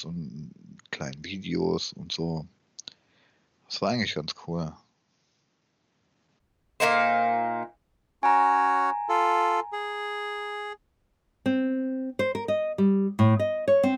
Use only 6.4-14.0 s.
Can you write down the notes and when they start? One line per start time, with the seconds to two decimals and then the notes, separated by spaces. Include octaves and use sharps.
6.80 A#2 A#3 D#4 C5
8.23 C#4 F#4 C#5 G#5 A#5
9.09 F4 A4
9.73 G#4
11.46 C4
12.19 C5
12.35 A#4
12.48 D#5
12.78 G3
13.19 A2
13.39 D#5
13.68 C#5
13.83 C4